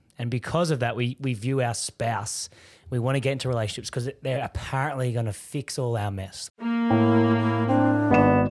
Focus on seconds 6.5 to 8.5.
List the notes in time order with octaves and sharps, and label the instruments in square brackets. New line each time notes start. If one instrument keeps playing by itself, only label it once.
[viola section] A#3
[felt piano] A2 [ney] E4
[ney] E4
[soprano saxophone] C4 [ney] D4
[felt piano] G#1 D5 E7 [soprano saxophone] B3